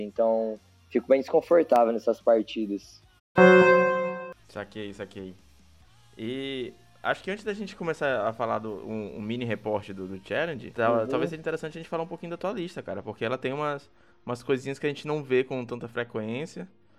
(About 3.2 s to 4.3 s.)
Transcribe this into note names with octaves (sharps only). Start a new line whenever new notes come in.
F#3 C5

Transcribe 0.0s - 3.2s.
Então, fico bem desconfortável nessas partidas.